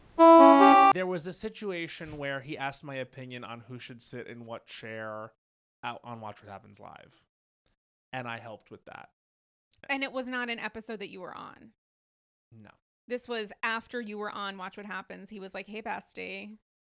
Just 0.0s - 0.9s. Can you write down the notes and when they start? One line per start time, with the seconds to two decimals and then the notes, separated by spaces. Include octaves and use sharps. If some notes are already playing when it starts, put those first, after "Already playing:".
0.19 E4
0.39 C#4
0.60 G4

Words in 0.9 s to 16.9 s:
There was a situation where he asked my opinion on who should sit in what chair out on Watch What Happens Live. And I helped with that. And it was not an episode that you were on. No. This was after you were on Watch What Happens. He was like, "Hey, Basti.